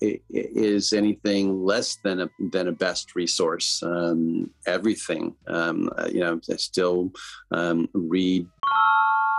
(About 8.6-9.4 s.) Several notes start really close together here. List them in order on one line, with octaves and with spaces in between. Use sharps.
C#6 F6 A5 E6